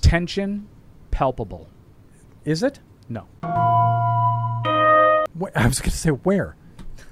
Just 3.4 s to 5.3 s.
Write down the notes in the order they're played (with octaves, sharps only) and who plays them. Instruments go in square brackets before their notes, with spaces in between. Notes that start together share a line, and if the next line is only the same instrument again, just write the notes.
[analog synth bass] E3 [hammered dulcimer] F5 C#6
[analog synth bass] A#2 [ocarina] B5
[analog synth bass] D#4 [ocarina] C5 [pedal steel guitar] D#5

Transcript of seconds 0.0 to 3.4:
Tension palpable. Is it? No.